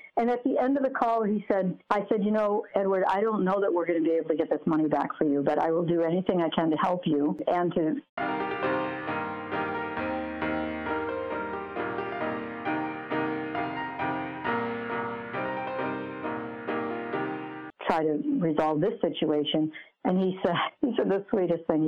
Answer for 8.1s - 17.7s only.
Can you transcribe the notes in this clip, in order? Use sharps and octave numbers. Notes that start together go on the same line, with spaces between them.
C2 C3 D#3 G3 F5
A#4
G4
G4
C2 C3 D#3 G3 C5
G2 D#3 A#3 D#4
G2 D#3 A#3 D#4 G4
A#4
D#2 D#3 C4
D#2 D#3 C4
G2 G3 A#3 D#4 A#4
C5
G2 G3 A#3 D#4 A#4
G4
C2 A#2 G3 A#3 D#4 F4
G4
F5
C2 A#2 G3 A#3 D#4 D#5
C2 C3 D#3 A#3 D#4 G5
C2 C3 D#3 A#3 D#4
F2 C3 D#3 F5
A#5
F2 C3 D#3 G5
C2 A#2 A#3 A#5
C2 A#2 A#3
C3 G3 C4 D#4 G5
A#5
G5
C5
C3 G3 C4 D#4 A#4
C2 A#2 A#3 D#4
C2 A#2 A#3 D#4 G4
F4
C3 D#3 G3 G4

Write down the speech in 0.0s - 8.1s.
and at the end of the call, he said, I said, you know, Edward, I don't know that we're going to be able to get this money back for you, but I will do anything I can to help you and to